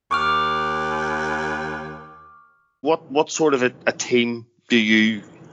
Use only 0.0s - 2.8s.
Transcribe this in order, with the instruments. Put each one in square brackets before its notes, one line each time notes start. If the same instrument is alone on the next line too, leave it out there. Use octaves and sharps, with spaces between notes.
[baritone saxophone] D#2 [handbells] C#6 D6 F6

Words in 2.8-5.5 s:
What what sort of a, a team do you